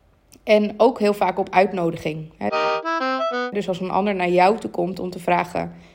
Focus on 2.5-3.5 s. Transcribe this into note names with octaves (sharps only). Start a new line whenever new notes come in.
G4 A#4 D#5
E4
C4
E5
B3